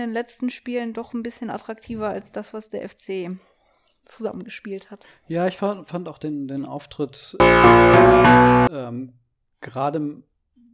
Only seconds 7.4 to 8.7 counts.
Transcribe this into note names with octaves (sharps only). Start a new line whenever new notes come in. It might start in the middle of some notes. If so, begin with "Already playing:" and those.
Already playing: A#1
A#2
B1
B2